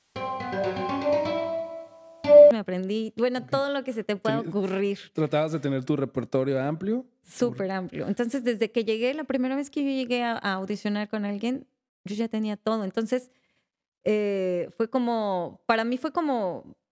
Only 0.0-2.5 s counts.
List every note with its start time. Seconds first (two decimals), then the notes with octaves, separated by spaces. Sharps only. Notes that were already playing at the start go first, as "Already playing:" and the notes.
0.16 C4
0.40 B3
0.52 G3
0.64 F#3
0.76 C4
0.89 C#4
1.01 D4
1.13 D#4
1.25 E4
2.24 D4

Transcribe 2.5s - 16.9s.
me aprendí, bueno, todo lo que se te pueda ocurrir. ¿Tratabas de tener tu repertorio amplio? Súper amplio. Entonces, desde que llegué, la primera vez que yo llegué a, audicionar con alguien, yo ya tenía todo. Entonces, eh, fue como, para mí fue como